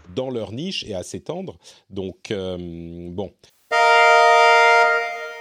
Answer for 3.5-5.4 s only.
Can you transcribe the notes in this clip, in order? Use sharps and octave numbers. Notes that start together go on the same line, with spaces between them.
A#4 D#5 F5